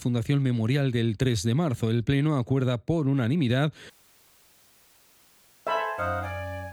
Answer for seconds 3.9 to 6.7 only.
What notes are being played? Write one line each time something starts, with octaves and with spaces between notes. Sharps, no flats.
A4 C5 E5 G#5 A5 B5
F#2 D#4 C5 F5 F#5
D5 G#5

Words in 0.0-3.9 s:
Fundación Memorial del 3 de marzo. El Pleno acuerda por unanimidad